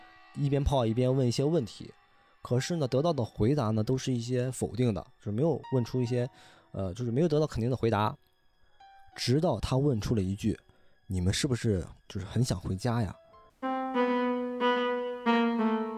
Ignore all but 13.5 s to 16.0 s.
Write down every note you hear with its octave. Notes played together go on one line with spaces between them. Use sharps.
C4
B3
B3
A#3
A3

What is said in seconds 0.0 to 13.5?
一边抛啊一边问一些问题，可是呢得到的回答呢都是一些否定的，就是没有问出一些呃就是没有得到肯定的回答，直到他问出了一句：“你们是不是就是很想回家呀？”